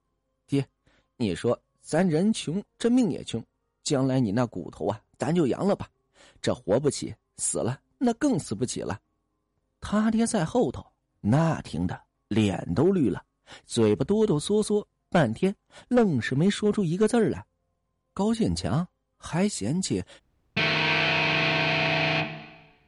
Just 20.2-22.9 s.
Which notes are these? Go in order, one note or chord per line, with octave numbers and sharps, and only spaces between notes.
D#3 A3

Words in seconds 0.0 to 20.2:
爹，你说。”咱人穷，这命也穷。将来你那骨头啊，咱就扬了吧。这活不起，死了那更死不起了。他爹在后头，那听的脸都绿了，嘴巴哆哆嗦嗦半天，愣是没说出一个字来。高建强还嫌弃